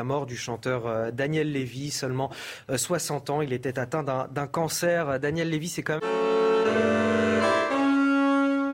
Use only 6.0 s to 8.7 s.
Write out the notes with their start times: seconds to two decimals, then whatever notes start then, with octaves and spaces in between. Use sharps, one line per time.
6.01 F3 F#3 A3 C#4 A4
6.63 G2 A#2 A3
7.41 A#2 E4 G4 C5 D5 E5
7.70 C#4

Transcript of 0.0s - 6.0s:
mort du chanteur euh, Daniel Lévy, seulement 60 euh, ans. Il était atteint d'un cancer. Daniel Lévy, c'est quand